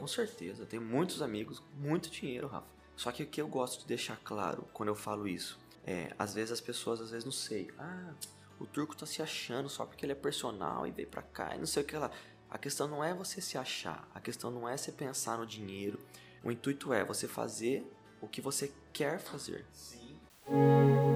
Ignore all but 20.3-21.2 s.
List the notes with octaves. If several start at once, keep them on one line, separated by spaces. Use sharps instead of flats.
C#3 A#3 C#4 G#4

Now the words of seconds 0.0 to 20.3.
Com certeza. Eu tenho muitos amigos, muito dinheiro, Rafa. Só que o que eu gosto de deixar claro quando eu falo isso é, às vezes as pessoas, às vezes não sei. Ah, o turco tá se achando só porque ele é personal e veio pra cá e não sei o que lá. A questão não é você se achar, a questão não é você pensar no dinheiro. O intuito é você fazer o que você quer fazer. Sim.